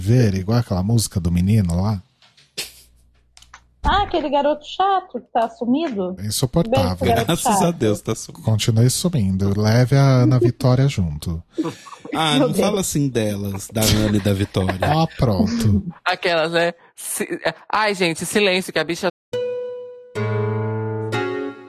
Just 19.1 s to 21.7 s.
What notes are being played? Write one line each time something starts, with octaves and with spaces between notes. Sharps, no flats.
B4
A2 G#3
C#4 F#4 G#4